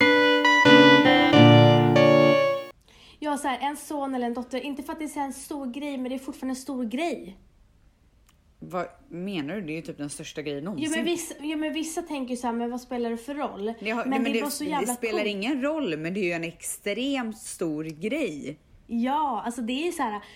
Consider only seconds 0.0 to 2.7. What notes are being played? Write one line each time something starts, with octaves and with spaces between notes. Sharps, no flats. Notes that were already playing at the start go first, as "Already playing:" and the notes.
D4 B4 C7
B5
C#3 A#3 D4 B4
E2 C4
A#2 D3 D4 D5
C#5 D5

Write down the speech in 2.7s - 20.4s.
Jag har så här, en son eller en dotter, inte för att det är en stor grej, men det är fortfarande en stor grej. Vad menar du? Det är ju typ den största grejen någonsin. Jo men, vissa, jo men vissa tänker ju så här, men vad spelar det för roll? Det, har, men nej, men det, det, så jävla det spelar coolt. ingen roll, men det är ju en extremt stor grej. Ja, alltså det är ju så här,